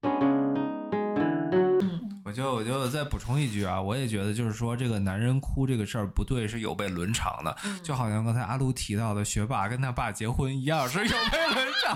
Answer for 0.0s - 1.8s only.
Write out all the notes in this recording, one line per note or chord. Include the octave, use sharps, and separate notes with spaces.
G#3 B3 C#4 D4
C#3 G#3 D4
D#4
G#3
D3 E3
F#3 F#4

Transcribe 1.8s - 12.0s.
嗯我就我就再补充一句啊，我也觉得就是说，这个男人哭这个事儿不对，是有悖伦常的，嗯就好像刚才阿卢提到的学霸跟他爸结婚一样，是有悖伦常。